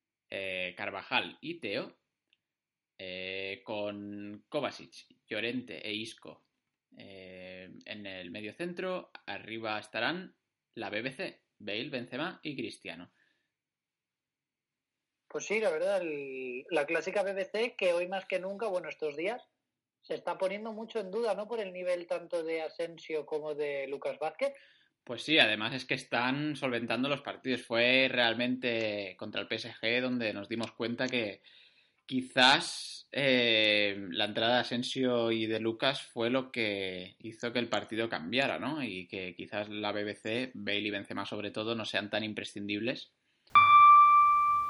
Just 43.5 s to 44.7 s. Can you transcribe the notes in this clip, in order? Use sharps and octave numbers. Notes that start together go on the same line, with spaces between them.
D6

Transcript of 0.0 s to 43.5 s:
eh, Carvajal y Teo. Eh, con Kovacic, Llorente e Isco eh, en el medio centro. Arriba estarán la BBC, Bale, Benzema y Cristiano. Pues sí, la verdad, la clásica BBC que hoy más que nunca, bueno, estos días, se está poniendo mucho en duda, ¿no? Por el nivel tanto de Asensio como de Lucas Vázquez. Pues sí, además es que están solventando los partidos. Fue realmente contra el PSG donde nos dimos cuenta que quizás eh, la entrada de Asensio y de Lucas fue lo que hizo que el partido cambiara, ¿no? Y que quizás la BBC, Bale y Benzema sobre todo, no sean tan imprescindibles